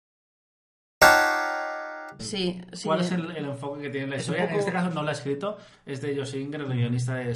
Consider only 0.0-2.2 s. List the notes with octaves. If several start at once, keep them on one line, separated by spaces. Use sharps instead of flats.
D#4 F4 G4 C#5 F#5 A5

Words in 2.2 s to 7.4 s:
Sí, sí. ¿Cuál es el, el enfoque que tiene la Es historia? En poco- este caso no lo ha escrito, es de Josh Singer, el guionista de